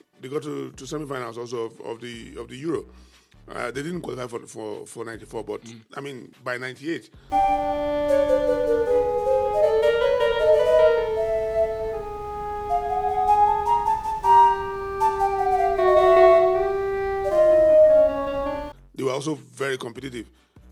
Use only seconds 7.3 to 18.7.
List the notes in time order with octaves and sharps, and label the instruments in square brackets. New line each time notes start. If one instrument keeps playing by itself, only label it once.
[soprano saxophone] D4 [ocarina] G5
[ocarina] C#5
C5
B4
A#4
[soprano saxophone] G#4 [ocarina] B4
[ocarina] B4
C5
D#5
[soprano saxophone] A4 [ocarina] D5
[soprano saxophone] A#4 [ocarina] D5
[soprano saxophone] B4 [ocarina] C#5
[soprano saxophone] A#4 [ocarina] D5
[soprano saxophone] A#4
[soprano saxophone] A4 [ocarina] D#5
[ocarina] D5
[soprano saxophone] B4
[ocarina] D#5
[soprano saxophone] A#4
A4
[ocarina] E5
[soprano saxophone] G#4
[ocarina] F5
F#5
F#5
G#5
A5
A#5
A5
A5
[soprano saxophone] G4 [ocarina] A#5
[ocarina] A5
G5
F#5
F#5
F5
[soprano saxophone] F#4 [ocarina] E5
[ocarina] D#5
[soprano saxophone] F#4 [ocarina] E5
[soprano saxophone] F#4
F#4
G4
[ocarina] D5
[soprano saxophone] F4 [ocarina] D#5
[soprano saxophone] E4
D4
C#4
C#4
C#4
D4